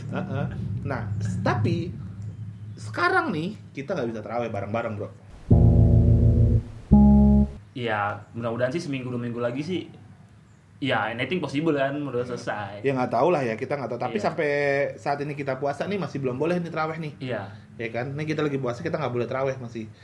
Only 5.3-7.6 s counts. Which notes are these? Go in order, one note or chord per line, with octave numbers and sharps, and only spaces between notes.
A1 E2 A#2
C#2 G#3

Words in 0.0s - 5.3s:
Heeh. Nah, tapi sekarang nih kita nggak bisa terawih bareng-bareng bro.